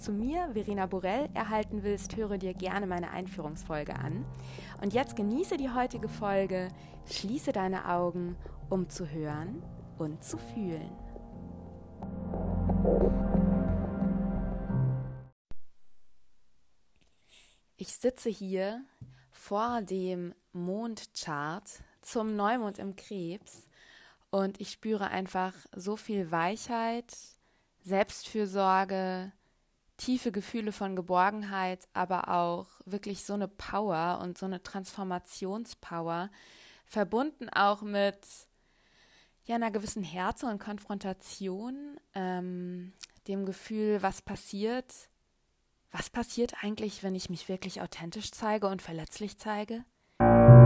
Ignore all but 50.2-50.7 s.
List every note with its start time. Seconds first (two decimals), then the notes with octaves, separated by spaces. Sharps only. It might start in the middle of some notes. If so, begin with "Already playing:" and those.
Already playing: A#1 A#2 A#3
50.48 B2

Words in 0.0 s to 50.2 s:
zu mir, Verena Borell, erhalten willst, höre dir gerne meine Einführungsfolge an. Und jetzt genieße die heutige Folge, schließe deine Augen, um zu hören und zu fühlen. Ich sitze hier vor dem Mondchart zum Neumond im Krebs und ich spüre einfach so viel Weichheit, Selbstfürsorge, tiefe Gefühle von Geborgenheit, aber auch wirklich so eine Power und so eine Transformationspower, verbunden auch mit ja, einer gewissen Härte und Konfrontation, ähm, dem Gefühl, was passiert, was passiert eigentlich, wenn ich mich wirklich authentisch zeige und verletzlich zeige?